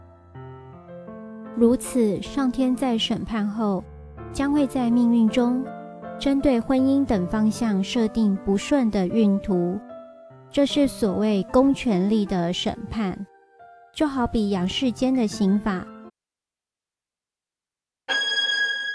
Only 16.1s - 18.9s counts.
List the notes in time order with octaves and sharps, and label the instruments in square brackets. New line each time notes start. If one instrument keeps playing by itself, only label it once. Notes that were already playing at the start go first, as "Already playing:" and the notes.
[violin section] G#6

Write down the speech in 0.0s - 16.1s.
如此，上天在审判后，将会在命运中针对婚姻等方向设定不顺的运途，这是所谓公权力的审判，就好比阳世间的刑法，